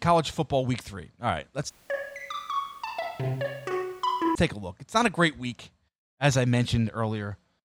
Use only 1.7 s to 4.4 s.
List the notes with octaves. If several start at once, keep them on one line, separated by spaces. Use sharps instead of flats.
C#5
B6
D6
C#6
A5
E5
C3
C#5
F#4
B5
E4